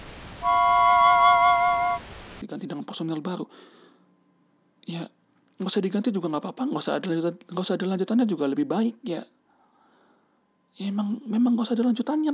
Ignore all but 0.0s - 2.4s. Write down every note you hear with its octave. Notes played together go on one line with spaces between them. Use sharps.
F5 B5 C#6